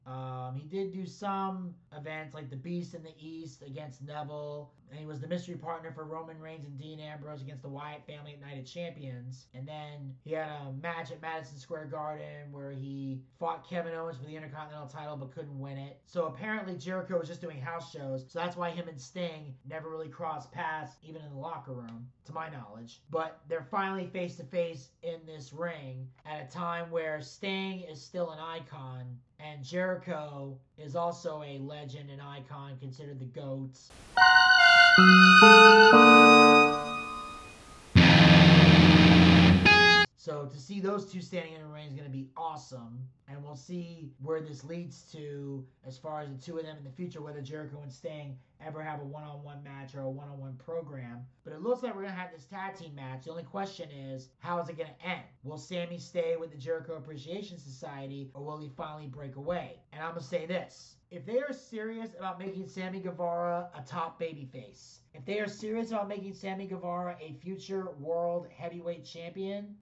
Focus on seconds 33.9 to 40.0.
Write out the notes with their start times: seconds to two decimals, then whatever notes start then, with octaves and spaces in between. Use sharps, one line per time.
34.17 F#5 A#5 C6 F#6
34.59 F5
34.98 F#3 D#6 E6
35.42 G#3 A4 F5
35.93 D3 A#3 D#6
37.96 F2 D#3
39.66 G#4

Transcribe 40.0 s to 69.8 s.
So to see those two standing in the ring is going to be awesome. And we'll see where this leads to as far as the two of them in the future, whether Jericho and Sting ever have a one on one match or a one on one program. But it looks like we're going to have this tag team match. The only question is, how is it going to end? Will Sammy stay with the Jericho Appreciation Society or will he finally break away? And I'm going to say this if they are serious about making Sammy Guevara a top babyface, if they are serious about making Sammy Guevara a future world heavyweight champion,